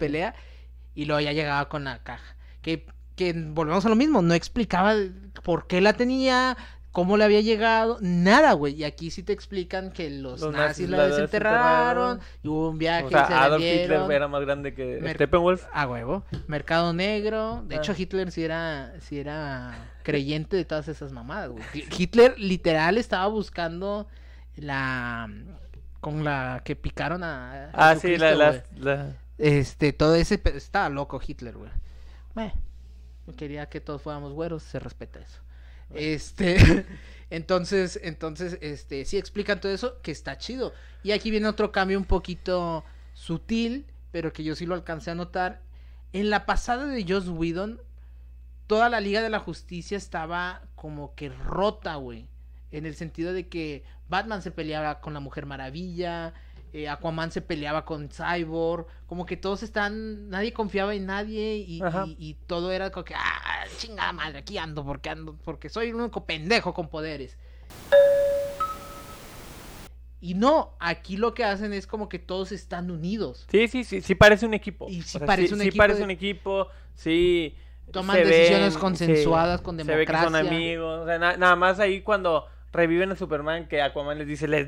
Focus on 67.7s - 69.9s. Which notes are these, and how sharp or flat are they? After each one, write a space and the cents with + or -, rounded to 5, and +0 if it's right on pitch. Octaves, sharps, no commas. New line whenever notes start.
C#5 +35
E6 -45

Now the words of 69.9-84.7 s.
Y no, aquí lo que hacen es como que todos están unidos. Sí, sí, sí, sí parece un equipo. Y sí O sea, parece un sí equipo parece de- un equipo, sí. Toman decisiones ven, consensuadas, con Se ve que son democracia. amigos. O sea, na- nada más ahí cuando reviven a Superman que Aquaman les dice, les